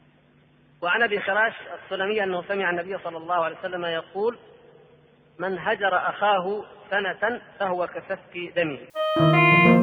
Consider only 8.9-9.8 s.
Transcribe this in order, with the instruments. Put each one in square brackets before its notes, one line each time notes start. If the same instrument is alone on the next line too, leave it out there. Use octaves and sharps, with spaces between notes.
[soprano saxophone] D#5
[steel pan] D#3 E4
[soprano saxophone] F4
[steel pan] F3
F3 A#3 C5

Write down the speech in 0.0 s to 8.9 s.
وعن أبي خراش السلمي أنه سمع النبي صلى الله عليه وسلم يقول من هجر أخاه سنة فهو كسفك دمه.